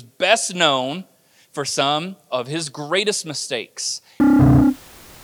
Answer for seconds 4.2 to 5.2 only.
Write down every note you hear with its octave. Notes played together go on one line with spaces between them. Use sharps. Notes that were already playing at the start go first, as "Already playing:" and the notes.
Already playing: C4 D4
D2 C3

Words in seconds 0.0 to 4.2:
best known for some of his greatest mistakes.